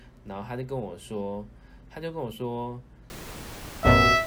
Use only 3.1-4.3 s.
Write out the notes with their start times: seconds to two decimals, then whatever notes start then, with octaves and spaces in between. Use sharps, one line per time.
3.84 A1 F#2 B2 E5